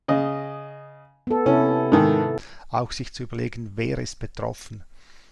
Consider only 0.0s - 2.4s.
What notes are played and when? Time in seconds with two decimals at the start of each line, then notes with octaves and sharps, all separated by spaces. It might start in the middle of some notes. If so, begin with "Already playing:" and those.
0.08 C#3 D#5
1.27 B3 A4
1.46 C3 C#4 E4 A4
1.92 G#2 D#3 A4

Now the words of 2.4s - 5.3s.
Auch sich zu überlegen, wer ist betroffen.